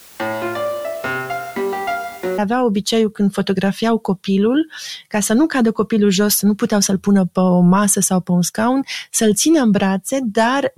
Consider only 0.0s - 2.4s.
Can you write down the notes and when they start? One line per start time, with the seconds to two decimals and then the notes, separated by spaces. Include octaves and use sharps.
0.20 A2
0.42 F4
0.55 D5
0.85 E5
1.04 C3
1.30 F5
1.56 G3
1.73 G4
1.87 F5
2.23 F#3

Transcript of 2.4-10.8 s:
aveau obiceiul când fotografiau copilul, ca să nu cadă copilul jos, nu puteau să-l pună pe o masă sau pe un scaun, să-l țină în brațe, dar,